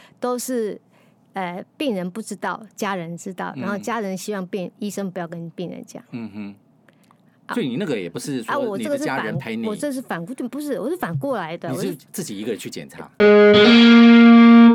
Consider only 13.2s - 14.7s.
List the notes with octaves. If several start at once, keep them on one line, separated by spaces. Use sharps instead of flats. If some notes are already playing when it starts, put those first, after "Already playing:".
Already playing: G#3
G#3
A#3